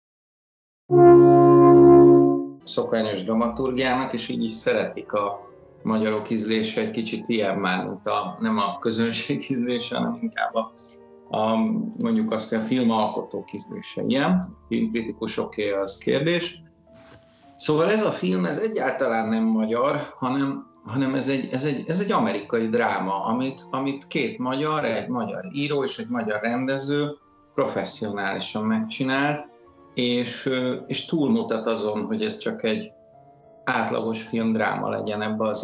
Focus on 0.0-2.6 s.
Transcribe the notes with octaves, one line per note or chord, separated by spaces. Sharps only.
C#3 F4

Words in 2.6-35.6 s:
szokványos dramaturgiának, és így is szeretik a magyarok ízlése egy kicsit ilyen már, mint a, nem a közönség ízlése, hanem inkább a a, mondjuk azt a filmalkotók ízlése ilyen, filmkritikusoké az kérdés. Szóval ez a film, ez egyáltalán nem magyar, hanem, hanem ez, egy, ez, egy, ez egy amerikai dráma, amit, amit két magyar, egy magyar író és egy magyar rendező professzionálisan megcsinált, és, és túlmutat azon, hogy ez csak egy átlagos filmdráma legyen ebbe az